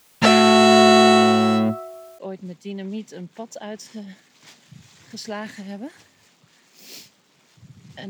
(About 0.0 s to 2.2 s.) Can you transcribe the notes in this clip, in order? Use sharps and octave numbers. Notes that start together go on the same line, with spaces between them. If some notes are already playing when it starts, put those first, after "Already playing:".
A2 F#4 E5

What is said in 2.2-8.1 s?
ooit met dynamiet een pad uitgeslagen hebben. En